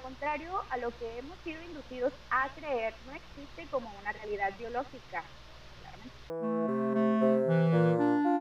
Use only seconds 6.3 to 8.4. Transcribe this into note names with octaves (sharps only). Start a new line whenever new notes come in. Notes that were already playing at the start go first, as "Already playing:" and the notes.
Already playing: E3
A3
C3
A3
C3
E3
A#2
D4
F4